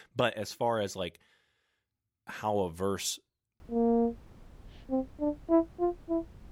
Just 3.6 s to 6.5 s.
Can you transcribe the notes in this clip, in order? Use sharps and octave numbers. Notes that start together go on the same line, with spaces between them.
A#3
C4
D4
E4
F4
E4